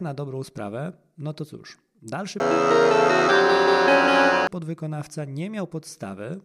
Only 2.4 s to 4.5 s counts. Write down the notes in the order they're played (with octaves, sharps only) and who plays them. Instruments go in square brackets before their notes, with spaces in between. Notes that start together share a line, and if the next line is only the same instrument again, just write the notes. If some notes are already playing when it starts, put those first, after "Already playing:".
Already playing: [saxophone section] E2 C#3 E3
E4
A#4
A4
F#4
F2 D3 F#3 G4
G4
G4
C#4
C#4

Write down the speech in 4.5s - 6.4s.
podwykonawca nie miał podstawy,